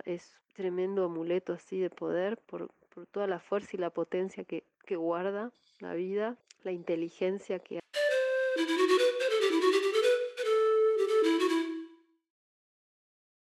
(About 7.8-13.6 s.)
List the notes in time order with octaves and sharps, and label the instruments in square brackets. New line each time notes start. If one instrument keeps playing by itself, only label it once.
[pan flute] D5
C5
E4
E4
F#4
F#4
B4
C5
A4
G4
E4
F#4
G4
G4
A4
B4
B4
A4
G4
A4
E4
F#4
E4